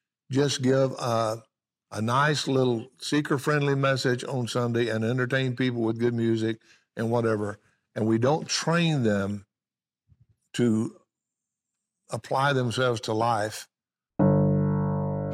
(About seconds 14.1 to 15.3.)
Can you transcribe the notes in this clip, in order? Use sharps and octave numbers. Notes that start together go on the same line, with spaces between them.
G1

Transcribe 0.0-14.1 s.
just give a a nice little seeker friendly message on Sunday and entertain people with good music and whatever, and we don't train them to apply themselves to life,